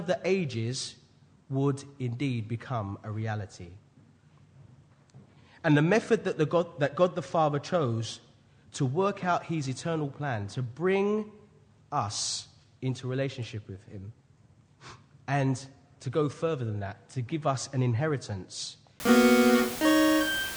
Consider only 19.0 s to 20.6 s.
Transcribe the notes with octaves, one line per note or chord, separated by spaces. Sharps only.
A#3 B3 F#4
D#4 C#5
G6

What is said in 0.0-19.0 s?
of the ages would indeed become a reality. And the method that, the God, that God the Father chose to work out his eternal plan, to bring us into relationship with him, and to go further than that, to give us an inheritance